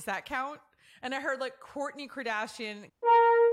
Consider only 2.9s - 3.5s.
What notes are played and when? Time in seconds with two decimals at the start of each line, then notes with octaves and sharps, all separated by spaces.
3.04 A#4